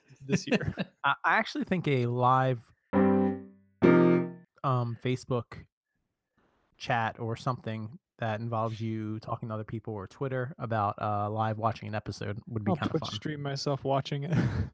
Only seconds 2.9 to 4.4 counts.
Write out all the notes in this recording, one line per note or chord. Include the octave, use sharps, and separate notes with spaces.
G2 G3 C4 G4
C3 F3 A#3 D#4